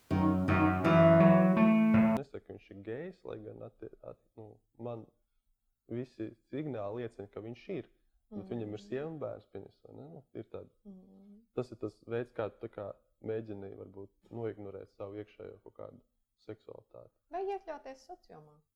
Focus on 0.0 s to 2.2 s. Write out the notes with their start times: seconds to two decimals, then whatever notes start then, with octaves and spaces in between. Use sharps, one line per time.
0.11 F#2 D#3
0.48 F#2 D#3
0.84 F#2 E3
1.20 F#3
1.57 A3
1.94 A2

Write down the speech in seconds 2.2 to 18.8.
nesaka, ka viņš ir gejs, lai gan atti, at, nu, man visi signāli liecina, ka viņš ir. Bet Mhm. viņam ir sieva un bērns. Pieņas, nu, ir tāda, Mm. tas ir tas veids, kā tu kā mēģini varbūt noignorēt savu iekšējo kaut kādu seksualitāti. Vai iekļauties sociālā?